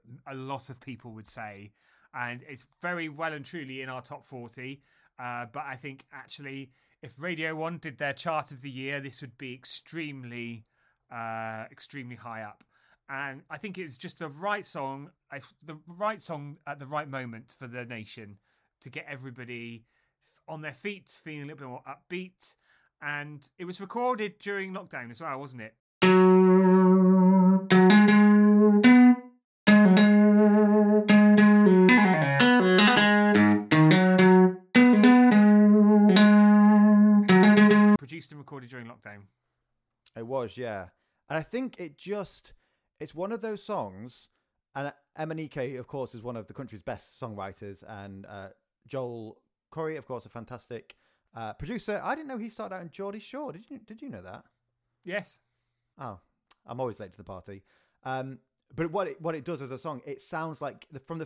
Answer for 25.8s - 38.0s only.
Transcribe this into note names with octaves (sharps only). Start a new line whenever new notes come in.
F#3
F#3
G#3
G#3
B3
G#3
F#3
G#3
G#3
G#3
F#3
B3
G#3
F#3
D#3
C#3
B3
F#3
G#3
B3
G#3
G#2
D#3
F#3
F#3
B3
G#3
B3
G#3
F#3
G#3
F#3
G#3
G#3
G#3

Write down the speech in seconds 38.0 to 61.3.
Produced and recorded during lockdown. It was, yeah. And I think it just, it's one of those songs, and MNEK, of course, is one of the country's best songwriters, and uh, Joel Corry, of course, a fantastic uh, producer. I didn't know he started out in Geordie Shore. Did you? Did you know that? Yes. Oh, I'm always late to the party. Um, but what it, what it does as a song, it sounds like the, from the